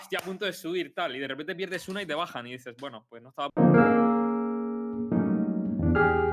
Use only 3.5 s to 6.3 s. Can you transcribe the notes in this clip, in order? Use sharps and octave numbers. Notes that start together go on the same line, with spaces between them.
D3 F3 A#3 C4 C#4 D#4
A#3 C#4 G#4 E6
F#3 G3 A3 A#3 C#4 D#4
E2 D4
E2 G4 G#4 F6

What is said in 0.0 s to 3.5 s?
Estoy a punto de subir, tal. Y de repente pierdes una y te bajan y dices, bueno, pues no estaba a